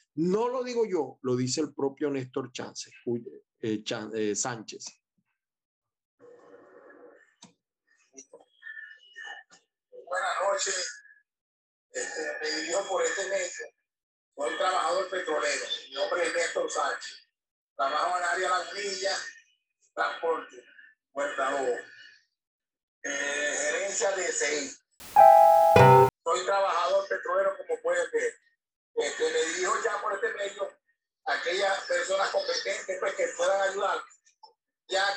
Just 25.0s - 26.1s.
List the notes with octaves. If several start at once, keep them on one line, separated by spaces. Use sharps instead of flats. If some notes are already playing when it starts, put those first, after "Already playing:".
E5 G5 G#5
C3 B4